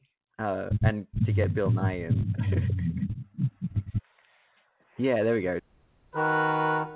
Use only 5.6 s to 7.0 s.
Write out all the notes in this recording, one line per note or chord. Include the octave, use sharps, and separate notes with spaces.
D#3 F#4 A#4 B4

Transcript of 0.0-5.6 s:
Uh, and to get Bill Nye in. yeah, there we go.